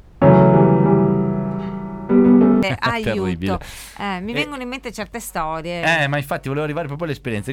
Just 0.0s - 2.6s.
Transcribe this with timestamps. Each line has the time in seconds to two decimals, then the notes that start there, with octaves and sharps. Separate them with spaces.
0.22 C#3 E3 F#3 A3 C#4
0.53 E3 G3
0.84 E3 G3
2.09 G3 B3
2.25 G3 B3
2.41 A3 C#4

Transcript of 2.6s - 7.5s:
sempre. Terribile. aiuto. Eh, mi E- vengono in mente certe storie. Eh, ma infatti volevo arrivare proprio alle esperienze.